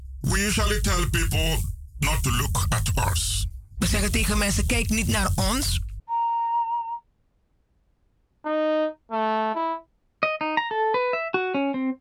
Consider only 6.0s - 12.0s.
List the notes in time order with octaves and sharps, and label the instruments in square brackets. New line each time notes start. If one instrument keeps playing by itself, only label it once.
[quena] A#5
[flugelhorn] D#4
A3
E4
[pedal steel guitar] D#5
D#4
A#5
A4
B4
E5
F#4
C#4
C4